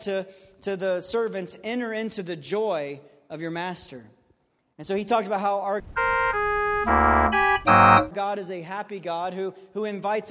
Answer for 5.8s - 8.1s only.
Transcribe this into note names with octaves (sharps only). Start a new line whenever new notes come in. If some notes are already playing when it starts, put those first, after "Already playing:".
A#4 C5
G#4
D2 A#3 E4
G4 G#5 B5
G#2 F#3 A#3 G5 D#6 E6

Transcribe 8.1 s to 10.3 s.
God is a happy God who, who invites